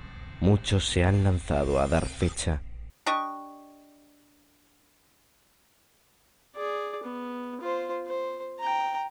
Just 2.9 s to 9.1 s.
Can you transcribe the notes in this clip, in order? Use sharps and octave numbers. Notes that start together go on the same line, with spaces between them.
D4 G4 D#5 C#6
G#4 D5
B3
F4 C5
C5
G5 A#5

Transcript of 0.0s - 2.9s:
muchos se han lanzado a dar fecha